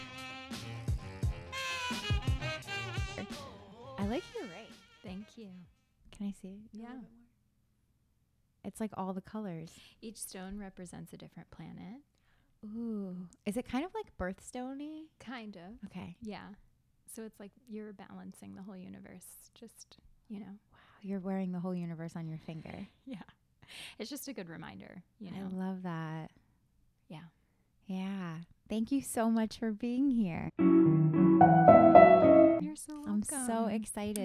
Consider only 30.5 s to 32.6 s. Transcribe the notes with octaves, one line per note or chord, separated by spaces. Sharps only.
F#3 C#4 E4
D#3
F#3 C#4 E4
E3 F#5
G#3 B3 E4 E5
F#3 E5
C#4 E4 D#5